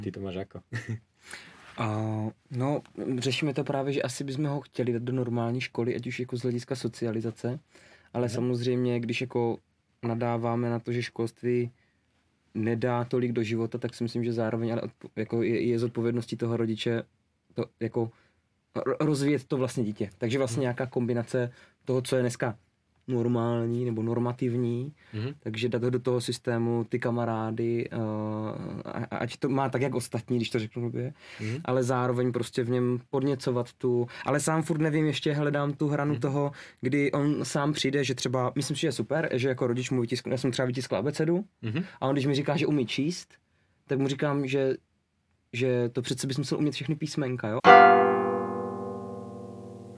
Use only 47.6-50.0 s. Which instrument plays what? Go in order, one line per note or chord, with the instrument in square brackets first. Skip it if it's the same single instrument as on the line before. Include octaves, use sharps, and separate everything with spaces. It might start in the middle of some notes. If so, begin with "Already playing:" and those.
[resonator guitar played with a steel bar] G2 A#2 B3 G4 F5